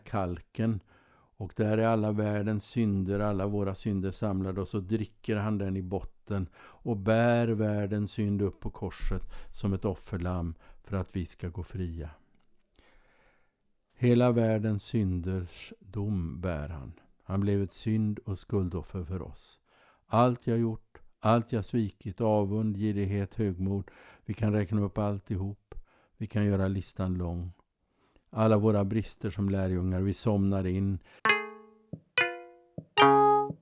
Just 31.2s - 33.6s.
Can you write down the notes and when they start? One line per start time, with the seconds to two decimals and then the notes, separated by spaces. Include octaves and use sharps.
31.25 A3 G#4
32.18 F4 B4
32.98 C#3 G#4 G5 A#5